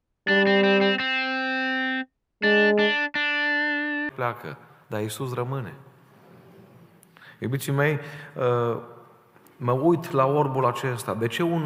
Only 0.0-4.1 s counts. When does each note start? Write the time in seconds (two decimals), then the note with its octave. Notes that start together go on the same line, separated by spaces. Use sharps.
0.28 G3 D4
0.47 C4
0.64 C4
0.81 C4
0.99 C4
2.43 G#3 D4
2.79 D4
3.15 D4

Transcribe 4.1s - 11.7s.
pleacă, dar Iisus rămâne. Iubiții mei, uh, mă uit la orbul acesta. De ce un